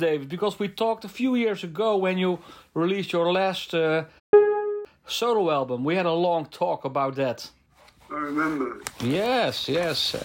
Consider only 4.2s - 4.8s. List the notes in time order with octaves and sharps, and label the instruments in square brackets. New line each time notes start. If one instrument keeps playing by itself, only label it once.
[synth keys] G#4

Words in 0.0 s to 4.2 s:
David? Because we talked a few years ago when you released your last uh,